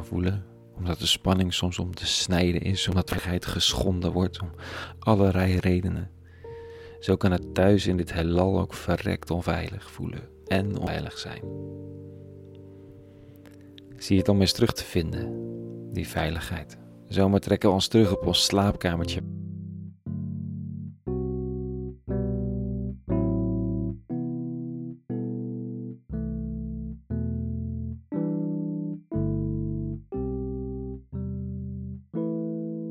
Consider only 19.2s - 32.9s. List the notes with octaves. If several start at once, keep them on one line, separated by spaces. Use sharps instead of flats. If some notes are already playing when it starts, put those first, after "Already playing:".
Already playing: G2 E3 G3
G2 D3 F#3 A3
C2 C3 G3 C4 F#4
C2 B2 G3 B3
A1 A2 F#3 C4 E4
C3 E3 B3 E4
B2 G3 B3 E4 A4
C2 C3 E3 A3
E2 B2 A3
E3 G3 D4
G1 G2 D3 A3 E4
B1 B2 G3 C4 G4
E2 C3 G3
E3 A3 E4 B4